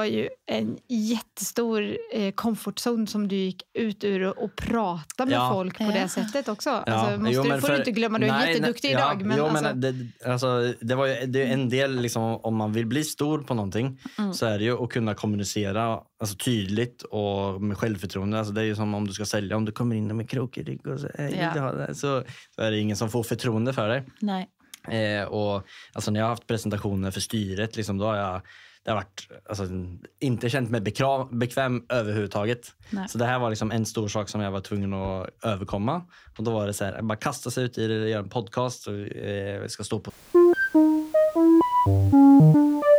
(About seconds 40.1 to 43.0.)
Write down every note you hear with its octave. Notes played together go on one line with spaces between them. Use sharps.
F4
G6
D#4
D#5
E4
B5
G2
C#4
D#3
D4
D5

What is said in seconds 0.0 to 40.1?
ju en jättestor eh, comfortzone som du gick ut ur och, och prata med Ja. folk på Ja. det sättet också. Ja, Alltså, måste jo, du, får för- du inte glömma, du är Nej, jätteduktig nej, idag. Men jo, alltså, men det, alltså, det, var ju, det är en del, liksom, om man vill bli stor på någonting, Mm. så är det ju att kunna kommunicera alltså, tydligt och med självförtroende. Alltså, det är ju som om du ska sälja, om du kommer in med krokig rygg och så, "Hej, vill Ja. du ha det?" så, så är det ingen som får förtroende för dig. Nei. Eh, och, alltså, när jag har haft presentationer för styret, liksom, då har jag det har varit, alltså, inte känt mig bekra- bekväm överhuvudtaget. Nej. Så det här var liksom en stor sak som jag var tvungen att överkomma. Och Då var det så här, bara kasta sig ut i det, göra en podcast, och, eh, ska stå på